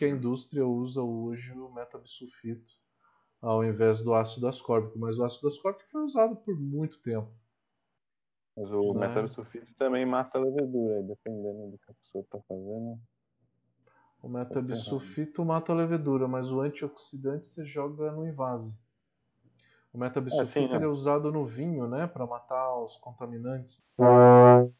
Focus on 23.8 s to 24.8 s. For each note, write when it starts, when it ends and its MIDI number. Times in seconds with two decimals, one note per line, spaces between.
24.01 24.59 47